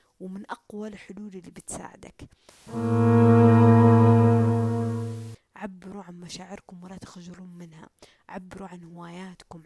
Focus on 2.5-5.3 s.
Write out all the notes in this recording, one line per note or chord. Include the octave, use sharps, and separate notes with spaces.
A2 A#3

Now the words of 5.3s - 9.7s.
عبروا عن مشاعركم ولا تخجلون منها. عبروا عن هواياتكم.